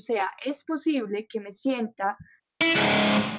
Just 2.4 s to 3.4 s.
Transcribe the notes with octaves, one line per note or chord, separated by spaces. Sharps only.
E4
C#2 G#2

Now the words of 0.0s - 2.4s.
O sea, es posible que me sienta